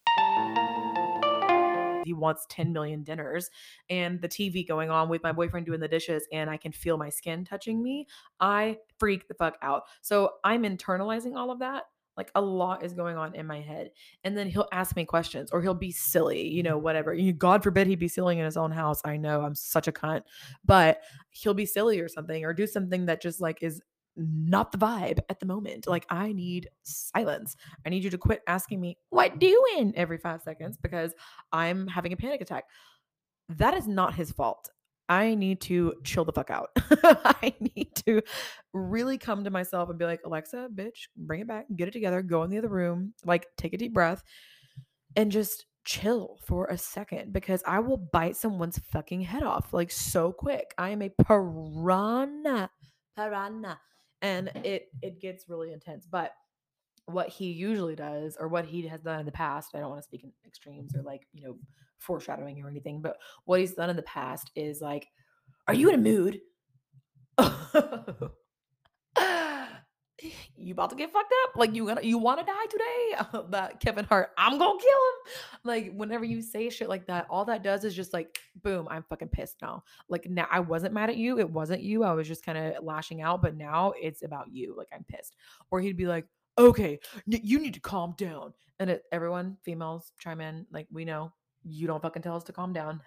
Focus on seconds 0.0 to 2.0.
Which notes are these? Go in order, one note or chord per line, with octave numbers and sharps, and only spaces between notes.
A#5
G3 A5
A2
A#3 A#5
A2
F3 A5
A2
D5
A3
G4
F4
D4
F3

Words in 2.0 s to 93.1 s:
he wants 10 million dinners, and the TV going on with my boyfriend doing the dishes, and I can feel my skin touching me. I freak the fuck out. So I'm internalizing all of that like a lot is going on in my head. And then he'll ask me questions or he'll be silly, you know, whatever. God forbid he'd be silly in his own house. I know I'm such a cunt, but he'll be silly or something or do something that just like is not the vibe at the moment. Like I need silence. I need you to quit asking me, what doing every five seconds because I'm having a panic attack. That is not his fault. I need to chill the fuck out. I need to really come to myself and be like, Alexa, bitch, bring it back, get it together, go in the other room, like take a deep breath and just chill for a second because I will bite someone's fucking head off like so quick. I am a piranha, piranha, and it it gets really intense. But what he usually does or what he has done in the past, I don't want to speak in extremes or like, you know, foreshadowing or anything, but what he's done in the past is like, are you in a mood? you about to get fucked up? Like you gonna you want to die today? that Kevin Hart, I'm gonna kill him. Like whenever you say shit like that, all that does is just like boom, I'm fucking pissed now. Like now I wasn't mad at you. It wasn't you. I was just kind of lashing out, but now it's about you. Like I'm pissed. Or he'd be like, okay, you need to calm down. And it, everyone, females, chime in. Like we know you don't fucking tell us to calm down.